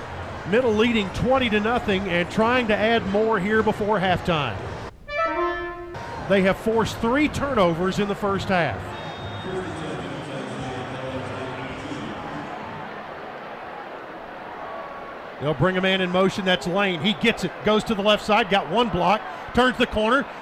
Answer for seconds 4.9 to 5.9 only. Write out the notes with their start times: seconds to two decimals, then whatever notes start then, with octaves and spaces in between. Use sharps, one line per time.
5.09 D5
5.18 E5
5.27 D#4
5.36 F4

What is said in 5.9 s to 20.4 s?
They have forced three turnovers in the first half. They'll bring a man in motion. That's Lane. He gets it, goes to the left side, got one block, turns the corner,